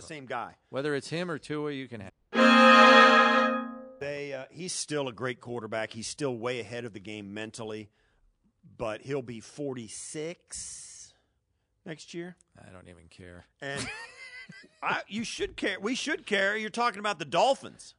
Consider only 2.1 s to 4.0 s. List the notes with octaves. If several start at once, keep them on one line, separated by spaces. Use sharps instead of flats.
A#3 C4 D#5 G#5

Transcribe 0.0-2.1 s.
same guy. Whether it's him or Tua, you can have.